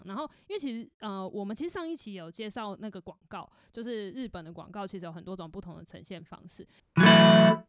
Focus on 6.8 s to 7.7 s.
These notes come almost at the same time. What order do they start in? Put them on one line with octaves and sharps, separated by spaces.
E3 F#3 A3 E4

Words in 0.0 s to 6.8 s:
然后因为其实呃，我们其实上一期有介绍那个广告，就是日本的广告，其实有很多种不同的呈现方式。